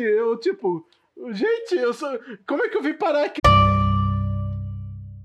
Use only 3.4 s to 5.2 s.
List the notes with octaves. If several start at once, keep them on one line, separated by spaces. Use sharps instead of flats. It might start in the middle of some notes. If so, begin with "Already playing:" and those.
C2 G2 G3 D5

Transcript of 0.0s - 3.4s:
Eu, tipo. Gente, eu sou. Como é que eu vim parar aqui?